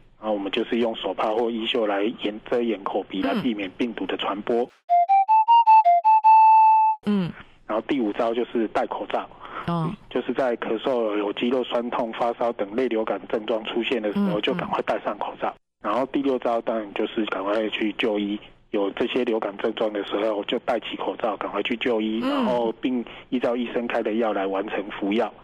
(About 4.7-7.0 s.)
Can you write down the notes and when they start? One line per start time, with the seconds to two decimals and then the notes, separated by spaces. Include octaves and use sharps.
4.89 F5
5.08 G5
5.28 A5
5.47 A#5
5.66 A5
5.85 F5
6.04 A5
6.24 A5